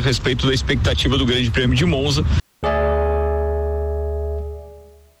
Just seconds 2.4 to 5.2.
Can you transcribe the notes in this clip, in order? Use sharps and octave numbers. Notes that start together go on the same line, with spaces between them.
D2 G#4 D5 E5 G#5